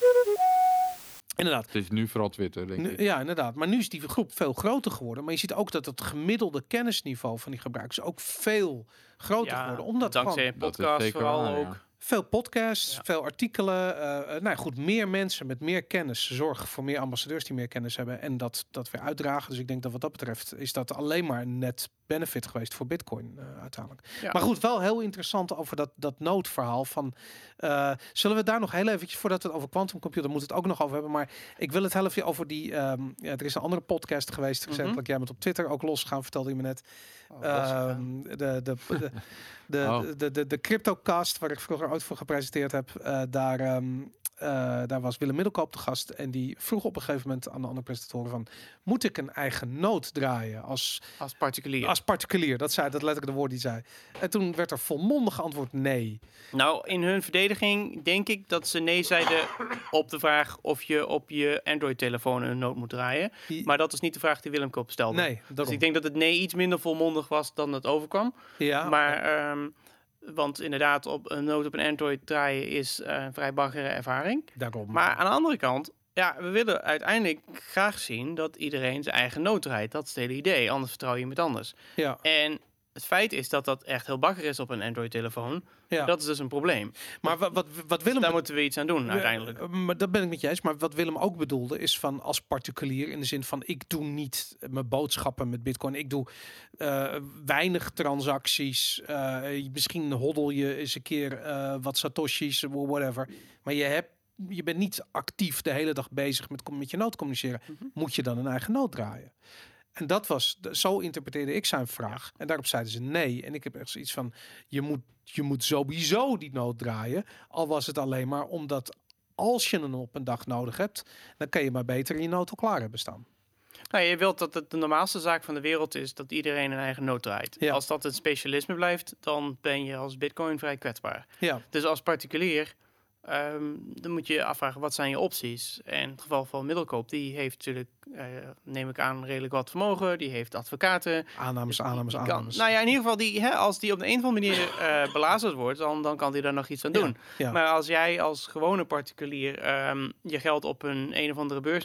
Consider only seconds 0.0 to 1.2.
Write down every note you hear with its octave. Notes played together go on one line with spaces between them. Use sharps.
B4
B4
G#4
F#5